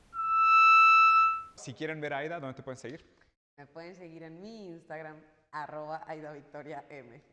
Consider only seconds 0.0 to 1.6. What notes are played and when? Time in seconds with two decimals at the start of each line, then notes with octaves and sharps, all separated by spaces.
0.15 E6